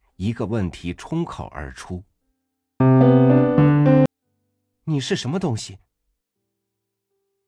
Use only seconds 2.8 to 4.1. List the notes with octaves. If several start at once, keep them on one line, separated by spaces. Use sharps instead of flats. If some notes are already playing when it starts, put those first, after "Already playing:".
Already playing: C3
B3
D4
D3
C4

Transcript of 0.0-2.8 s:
一个问题冲口而出。